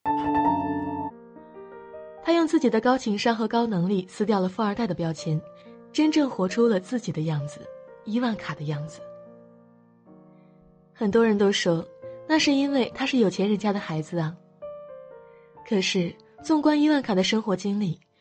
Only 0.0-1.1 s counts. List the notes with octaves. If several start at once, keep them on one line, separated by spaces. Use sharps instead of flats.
D3 A5
D3 A5
A5
F#2 A#5
D3
D3